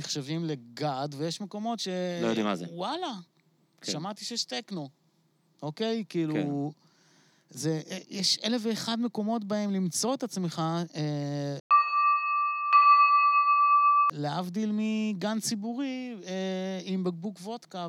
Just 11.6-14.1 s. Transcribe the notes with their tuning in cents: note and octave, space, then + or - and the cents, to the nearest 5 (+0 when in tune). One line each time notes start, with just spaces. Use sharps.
D6 -5
D6 -15